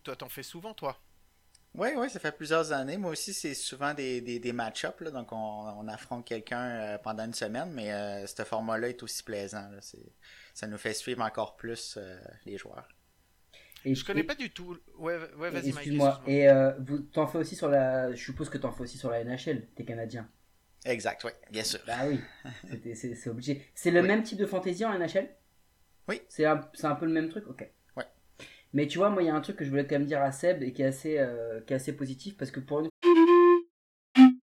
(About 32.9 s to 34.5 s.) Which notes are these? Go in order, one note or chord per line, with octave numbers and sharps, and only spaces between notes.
F4
E4
F4
C4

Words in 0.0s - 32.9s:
Toi, t'en fais souvent, toi. Oui, oui, ça fait plusieurs années. Moi aussi, c'est souvent des, des, des match-ups, là, donc on, on affronte quelqu'un euh, pendant une semaine, mais euh, ce format-là est aussi plaisant. Là, c'est, ça nous fait suivre encore plus euh, les joueurs. Et, Je connais et- pas du tout. Ouais, ouais vas-y. Excuse-moi. Et euh, vous t'en fais aussi sur la. Je suppose que t'en fais aussi sur la NHL. T'es canadien. Exact, oui, bien sûr. Bah oui. C'est c'est obligé. C'est le Oui. même type de fantaisie en NHL. Oui. C'est un, c'est un peu le même truc. Ok. Ouais. Mais tu vois, moi, il y a un truc que je voulais quand même dire à Seb et qui est assez, euh, qui est assez positif parce que pour une